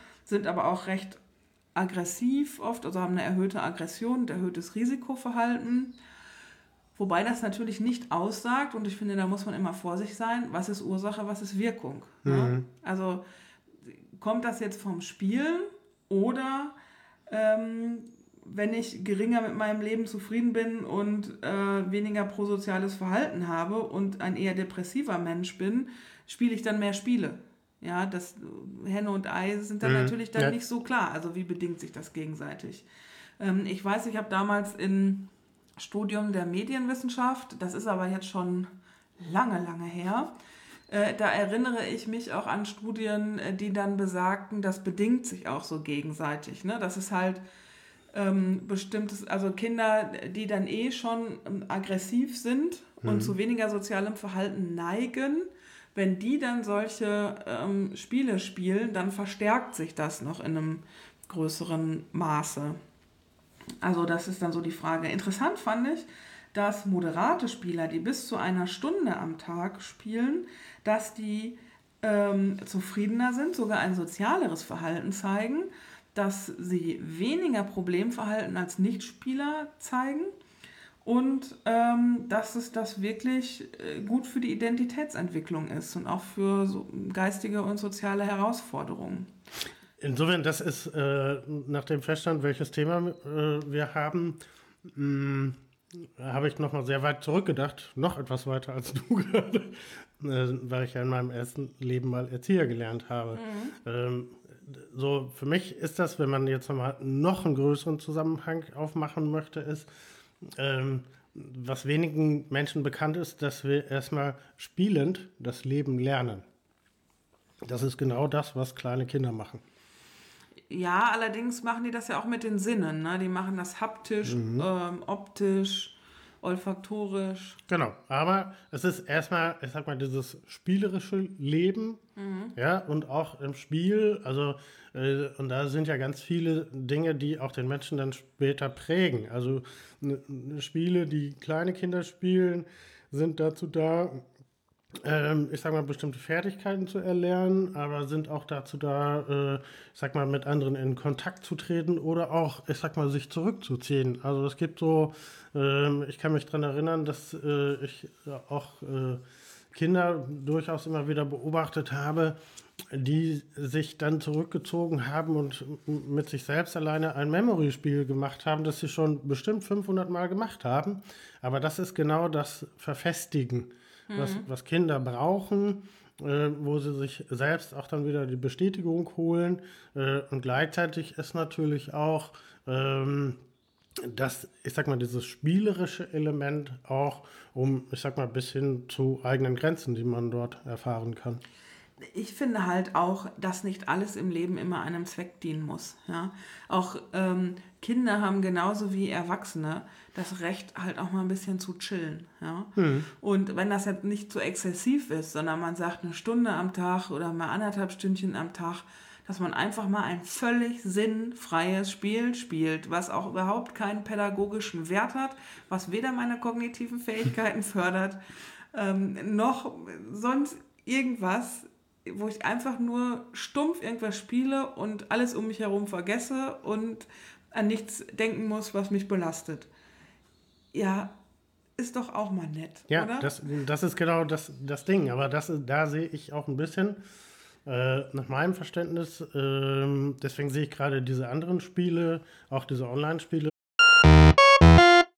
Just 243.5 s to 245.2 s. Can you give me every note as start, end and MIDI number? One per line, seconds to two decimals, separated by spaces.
243.79 244.02 89
244.04 244.30 39
244.38 244.56 73
244.61 244.77 40
244.78 245.01 65